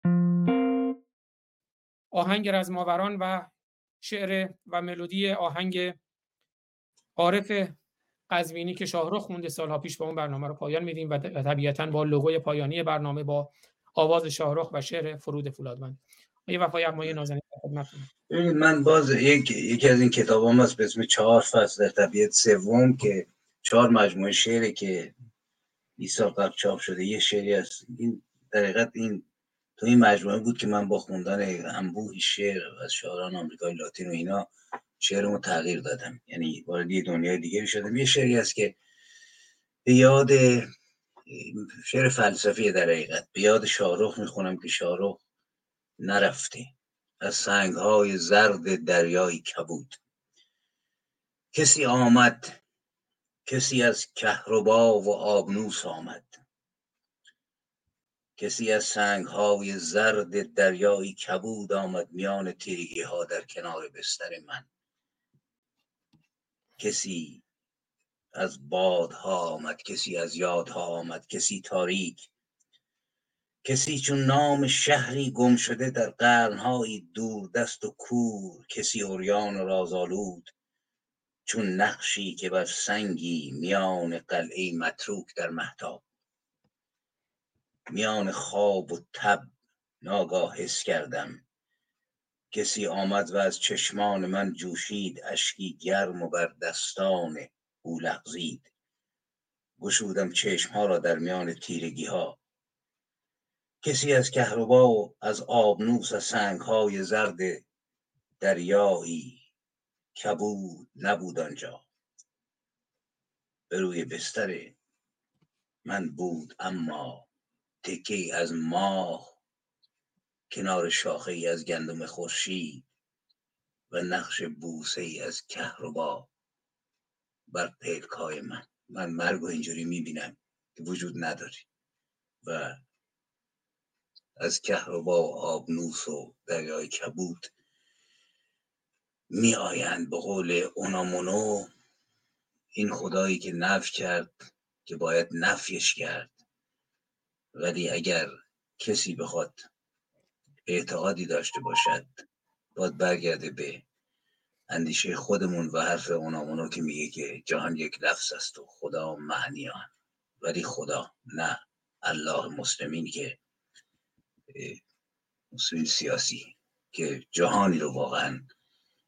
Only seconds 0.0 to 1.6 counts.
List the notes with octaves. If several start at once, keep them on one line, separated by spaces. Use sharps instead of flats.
F3
C4 A#4 F5